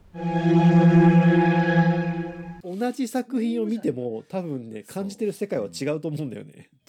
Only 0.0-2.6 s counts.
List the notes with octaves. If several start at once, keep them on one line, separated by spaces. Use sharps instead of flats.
E3 F3 G#5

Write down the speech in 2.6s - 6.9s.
同じ作品を見ても多分ね感じてる世界は違うと思うんだよね。